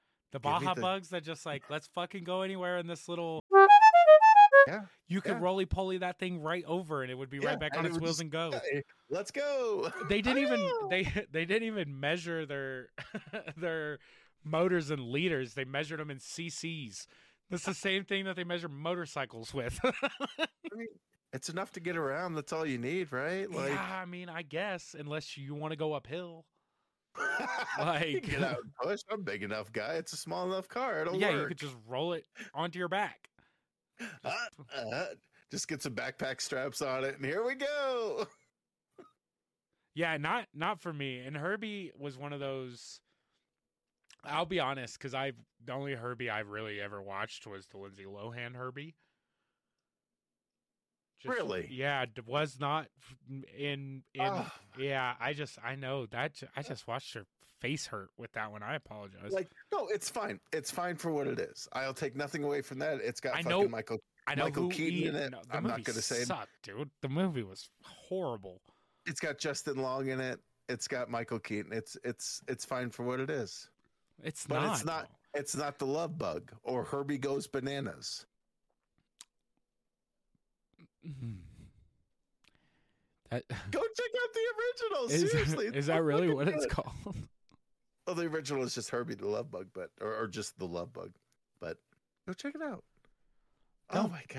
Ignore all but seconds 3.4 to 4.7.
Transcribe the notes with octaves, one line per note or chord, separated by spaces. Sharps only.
G4
G#5
A5
F5
D#5
A5
G#5
C#5